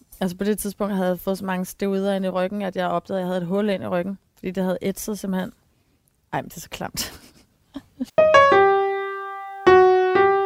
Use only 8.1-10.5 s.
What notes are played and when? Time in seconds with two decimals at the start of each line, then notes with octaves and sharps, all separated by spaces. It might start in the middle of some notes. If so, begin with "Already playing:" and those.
8.18 D#5
8.34 C#5
8.52 G4
9.67 F#4
10.15 G4